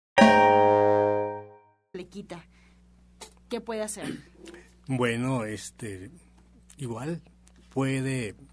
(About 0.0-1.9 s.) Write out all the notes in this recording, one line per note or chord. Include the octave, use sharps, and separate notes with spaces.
G#2 A3 C#5 G5 A#5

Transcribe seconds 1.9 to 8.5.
le quita. ¿Qué puede hacer? Bueno, este igual puede